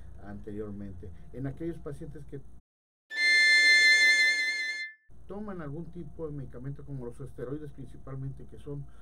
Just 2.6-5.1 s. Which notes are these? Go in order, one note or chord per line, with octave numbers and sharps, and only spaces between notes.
A6 C7